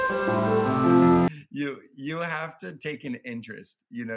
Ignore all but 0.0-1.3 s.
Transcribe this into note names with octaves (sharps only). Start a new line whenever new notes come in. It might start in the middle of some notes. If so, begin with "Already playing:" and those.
Already playing: C5
G3
A2
A3
C3
F3
F2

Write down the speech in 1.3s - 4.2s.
You you have to take an interest you know?